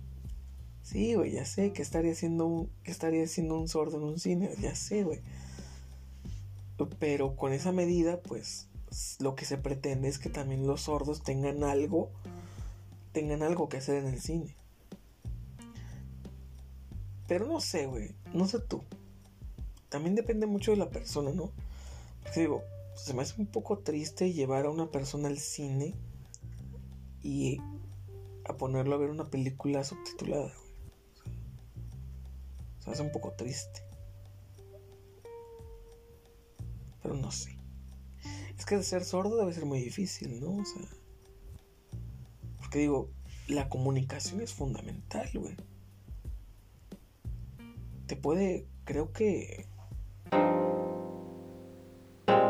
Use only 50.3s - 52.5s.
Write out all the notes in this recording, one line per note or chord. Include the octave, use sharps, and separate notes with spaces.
G2 F3 C4 D#4
A#2 G3 G#3 C4